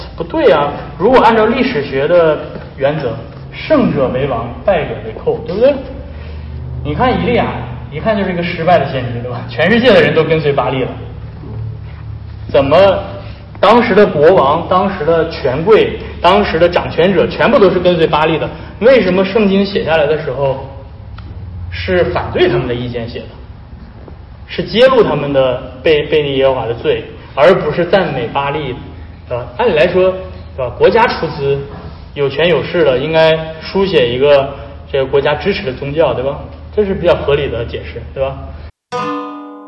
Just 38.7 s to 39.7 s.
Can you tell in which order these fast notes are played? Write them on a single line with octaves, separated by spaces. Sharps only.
B3 G#3 D4